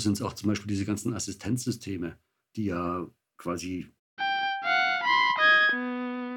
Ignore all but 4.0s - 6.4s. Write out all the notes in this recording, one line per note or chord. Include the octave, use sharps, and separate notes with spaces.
G5
F5 F#5
B5 C6
D#5 G#6
B3